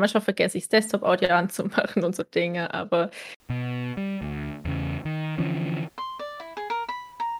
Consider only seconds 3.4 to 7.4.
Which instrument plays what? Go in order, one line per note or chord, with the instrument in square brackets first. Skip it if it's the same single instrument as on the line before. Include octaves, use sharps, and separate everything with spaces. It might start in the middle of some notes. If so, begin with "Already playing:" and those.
[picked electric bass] B2
G3
D2
E2 C#3
D#3
D3 E3 F3 C#4
[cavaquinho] C6
D5
E4
G#4
A#4
B5
A#5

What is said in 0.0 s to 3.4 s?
Manchmal vergesse ich das Desktop-Audio anzumachen und so Dinge. Aber